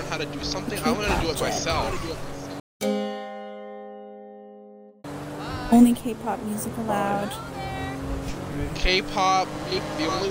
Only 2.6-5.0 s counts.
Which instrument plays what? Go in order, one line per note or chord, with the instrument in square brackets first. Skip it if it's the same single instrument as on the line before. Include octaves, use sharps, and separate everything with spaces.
[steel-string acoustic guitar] G#3 C4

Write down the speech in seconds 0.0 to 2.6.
learn how to do something. I want to do it myself.